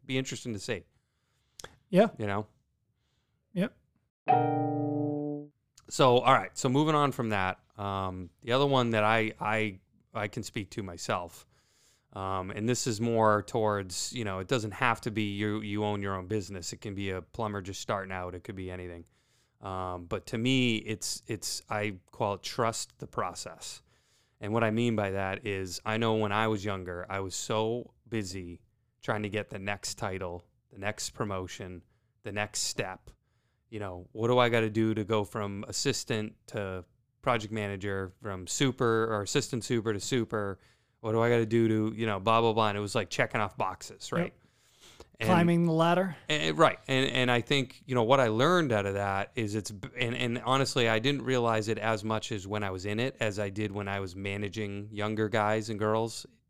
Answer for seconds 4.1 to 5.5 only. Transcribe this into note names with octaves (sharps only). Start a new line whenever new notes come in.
B2 D3 D4 A#4 D#5 F#5 G5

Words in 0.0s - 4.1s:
Be interesting to see, Yeah, you know. yep.